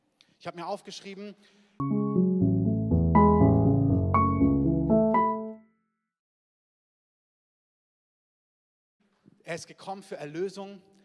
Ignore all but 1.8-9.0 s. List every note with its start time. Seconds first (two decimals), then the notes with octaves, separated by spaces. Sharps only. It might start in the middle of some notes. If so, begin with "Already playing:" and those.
Already playing: C#3 C#6
1.90 G#3
2.15 F#3
2.41 A1
2.65 A3
2.91 E2
3.15 G#3 B5
3.40 A1
3.65 C#3
3.89 F#1
4.14 A3 C#6
4.40 C#2
4.65 E3
4.90 A3
5.14 A3 B5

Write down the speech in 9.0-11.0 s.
er ist gekommen für Erlösung.